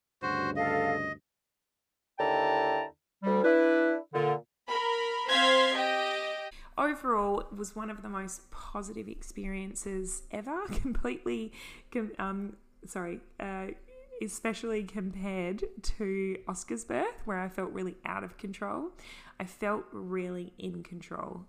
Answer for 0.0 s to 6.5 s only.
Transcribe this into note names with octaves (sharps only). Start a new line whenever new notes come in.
D2 G2 C#3 F#4 C5
A4 D#5 F5
D#2 D3 E4 G5 A5 A#5
D2 G3
D4 E4 B4
A#2 D3
A#4 B5
C4 C5 F5 C6 G#6 B6
G4 D#5 G5